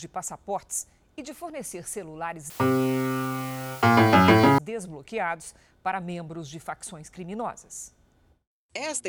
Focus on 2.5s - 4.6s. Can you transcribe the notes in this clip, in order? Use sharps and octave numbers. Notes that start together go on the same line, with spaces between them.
C3
A#2
A2
F#2
A2
C#3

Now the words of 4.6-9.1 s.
desbloqueados para membros de facções criminosas. Esta